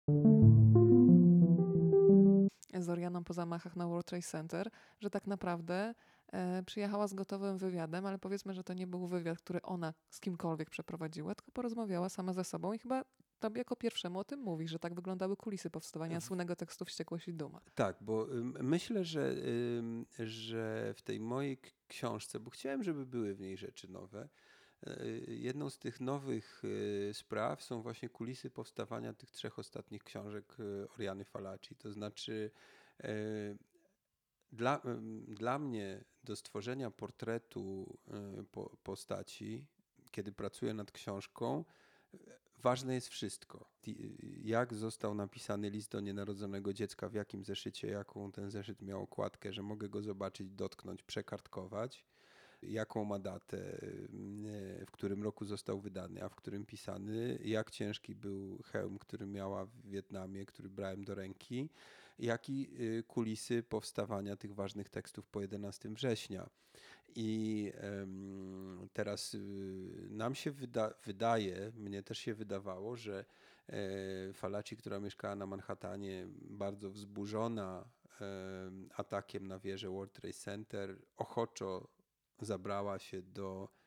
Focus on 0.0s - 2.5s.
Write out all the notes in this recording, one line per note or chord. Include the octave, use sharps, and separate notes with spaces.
D3
A3
A2
A2
F4
B3
F3
F3
E3
G4
E3
G4
G3
G3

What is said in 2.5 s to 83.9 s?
z Orianą po zamachach na World Trade Center, że tak naprawdę e, przyjechała z gotowym wywiadem, ale powiedzmy, że to nie był wywiad, który ona z kimkolwiek przeprowadziła, tylko porozmawiała sama ze sobą i chyba tobie jako pierwszemu o tym mówi, że tak wyglądały kulisy powstawania słynnego tekstu Wściekłość i Duma. Tak, bo myślę, że, że w tej mojej książce, bo chciałem, żeby były w niej rzeczy nowe, E, jedną z tych nowych e, spraw są właśnie kulisy powstawania tych trzech ostatnich książek e, Oriany Falaci. To znaczy, dla, dla mnie do stworzenia portretu postaci, kiedy pracuję nad książką, ważne jest wszystko. Jak został napisany list do nienarodzonego dziecka, w jakim zeszycie, jaką ten zeszyt miał okładkę, że mogę go zobaczyć, dotknąć, przekartkować jaką ma datę, e, w którym roku został wydany, a w którym pisany, jak ciężki był hełm, który miała w Wietnamie, który brałem do ręki, jak i e, kulisy powstawania tych ważnych tekstów po 11 września. I teraz e, nam się wyda wydaje, mnie też się wydawało, że Falaci, która mieszkała na Manhattanie, bardzo wzburzona atakiem na wieżę World Trade Center, ochoczo zabrała się do